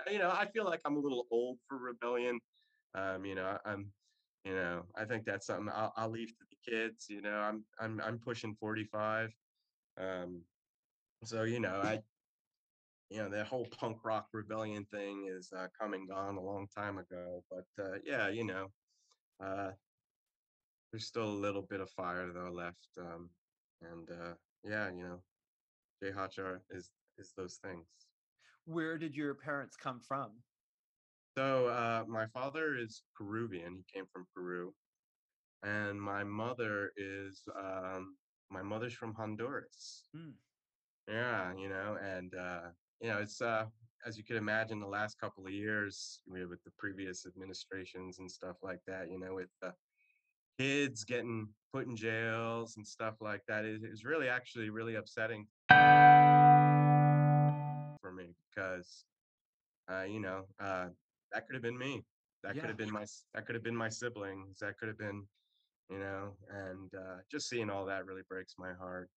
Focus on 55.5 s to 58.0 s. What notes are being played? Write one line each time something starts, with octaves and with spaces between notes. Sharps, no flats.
D3 B3 F#5 G6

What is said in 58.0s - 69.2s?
for me because, uh, you know, uh, that could have been me. That Yeah. could have been my that could have been my siblings. That could have been, you know, and uh, just seeing all that really breaks my heart.